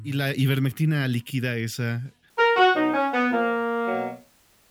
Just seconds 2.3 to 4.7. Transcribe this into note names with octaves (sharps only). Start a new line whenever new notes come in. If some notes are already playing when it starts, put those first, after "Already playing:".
A#4
F#4
B2 F#3 D#4
C#4
B3
A#2 F3 A#3
B2 F#3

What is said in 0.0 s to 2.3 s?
Y la ivermectina líquida esa.